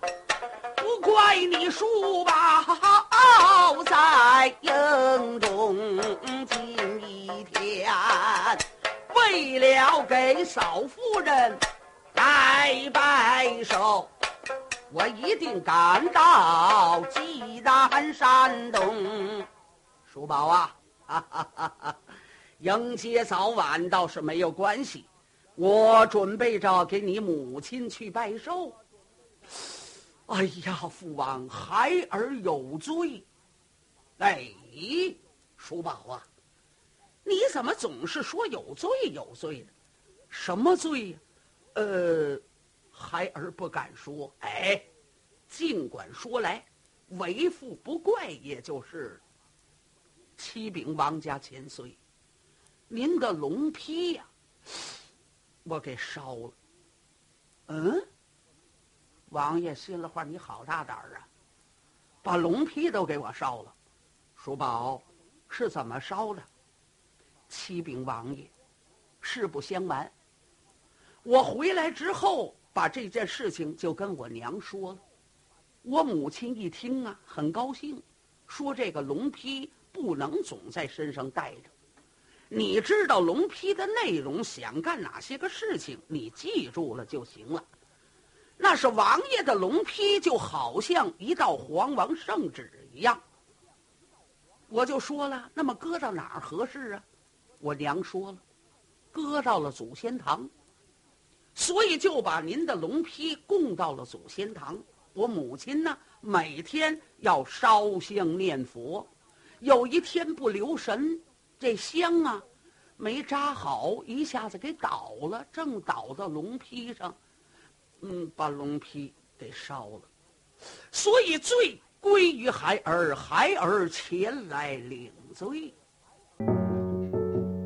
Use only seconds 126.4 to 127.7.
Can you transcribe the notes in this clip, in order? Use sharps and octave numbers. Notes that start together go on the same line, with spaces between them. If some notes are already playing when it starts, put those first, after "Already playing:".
Already playing: A2 G4
F#2
F#3
F#3
F#2 A4
F#2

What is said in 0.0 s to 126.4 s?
不怪你书包在营中今一天，为了给嫂夫人拜拜寿。我一定赶到济南山东，叔宝啊，哈哈哈哈迎接早晚倒是没有关系。我准备着给你母亲去拜寿。哎呀，父王，孩儿有罪。哎，叔宝啊，你怎么总是说有罪有罪的？什么罪呀？呃。孩儿不敢说，哎，尽管说来，为父不怪，也就是。启禀王家千岁，您的龙批呀，我给烧了。嗯，王爷心里话，你好大胆儿啊，把龙批都给我烧了。叔宝是怎么烧的？启禀王爷，实不相瞒，我回来之后。把这件事情就跟我娘说了，我母亲一听啊，很高兴，说这个龙批不能总在身上带着。你知道龙批的内容，想干哪些个事情，你记住了就行了。那是王爷的龙批，就好像一道皇王圣旨一样。我就说了，那么搁到哪儿合适啊？我娘说了，搁到了祖先堂。所以就把您的龙坯供到了祖先堂。我母亲呢，每天要烧香念佛。有一天不留神，这香啊没扎好，一下子给倒了，正倒到龙坯上，嗯，把龙坯给烧了。所以罪归于孩儿，孩儿前来领罪。